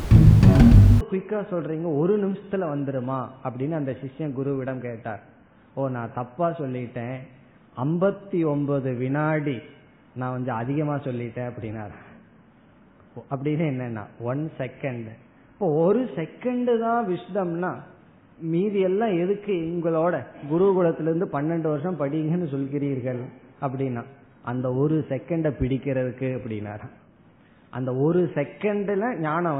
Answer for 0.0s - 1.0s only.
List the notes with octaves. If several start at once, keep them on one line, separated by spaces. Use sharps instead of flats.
A2 D#3
G#2
F#2 A#2
C#3 A#3
G1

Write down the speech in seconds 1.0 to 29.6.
குயிக்கா சொல்றீங்க? ஒரு நிமிஷத்துல வந்துருமா? அப்படின்னு அந்த சிஷ்யன் குருவிடம் கேட்டார். ஓ நான் தப்பா சொல்லிட்டேன். ஐம்பத்தி ஒன்பது வினாடி நான் கொஞ்சம் அதிகமா சொல்லிட்டேன் அப்படின்னார். அப்படின்னு என்னன்னா ஒன் செகண்ட் இப்போ ஒரு செகண்ட் தான் விஷ்டம்னா மீதி எல்லாம் எதுக்கு உங்களோட குருகுலத்திலிருந்து பன்னெண்டு வருஷம் படிங்கன்னு சொல்கிறீர்கள் அப்படின்னா அந்த ஒரு செகண்டை பிடிக்கிறதுக்கு அப்படின்னாரா. அந்த ஒரு செகண்ட்ல ஞானம்